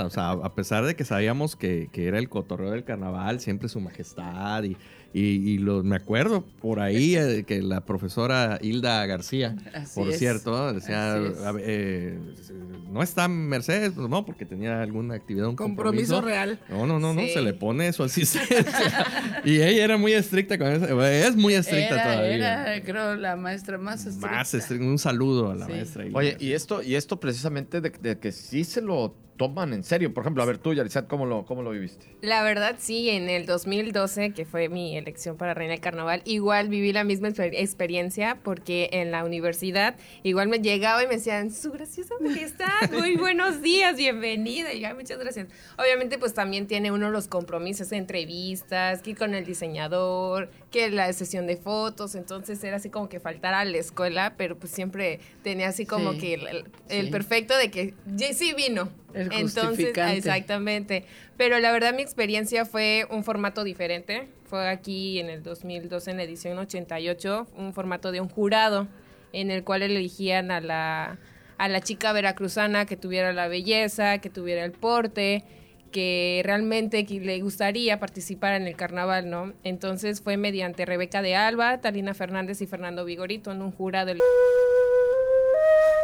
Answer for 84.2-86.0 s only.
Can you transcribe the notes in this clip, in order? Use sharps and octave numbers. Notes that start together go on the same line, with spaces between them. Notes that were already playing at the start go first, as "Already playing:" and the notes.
Already playing: B4
C5
D#5